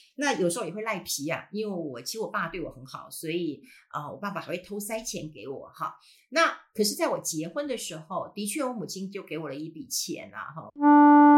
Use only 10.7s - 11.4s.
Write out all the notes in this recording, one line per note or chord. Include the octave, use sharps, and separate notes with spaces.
D4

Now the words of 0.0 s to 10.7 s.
那有时候也会赖皮啊，因为我其实我爸对我很好，所以啊，我爸爸还会偷塞钱给我，哈。那可是在我结婚的时候，的确我母亲就给我了一笔钱啊，哈。